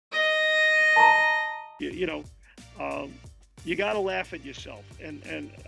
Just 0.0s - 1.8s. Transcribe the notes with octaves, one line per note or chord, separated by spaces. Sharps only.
D#5
A5 A#5